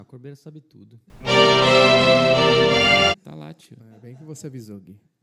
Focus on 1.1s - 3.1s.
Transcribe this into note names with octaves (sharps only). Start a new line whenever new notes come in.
E2 C3 G3 A#4 D5
C5 E5
E2 C3 G3 C5 E5
A#4 D5
G1 F2 D3 G3 D5 F5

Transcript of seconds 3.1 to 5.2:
tá lá, tio. É bem que você avisou, Gui.